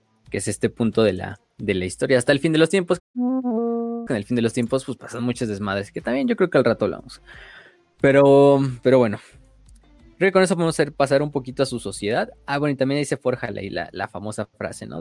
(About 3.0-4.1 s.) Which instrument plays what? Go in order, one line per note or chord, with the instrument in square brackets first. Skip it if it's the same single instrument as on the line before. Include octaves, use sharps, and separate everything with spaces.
[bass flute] B3
C4
B3
A3
A#3